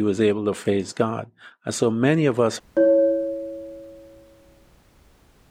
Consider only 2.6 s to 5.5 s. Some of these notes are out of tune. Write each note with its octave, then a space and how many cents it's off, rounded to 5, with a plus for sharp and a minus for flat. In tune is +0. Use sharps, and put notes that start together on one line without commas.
E4 +0 C#5 +0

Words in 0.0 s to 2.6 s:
was able to face God. And so many of us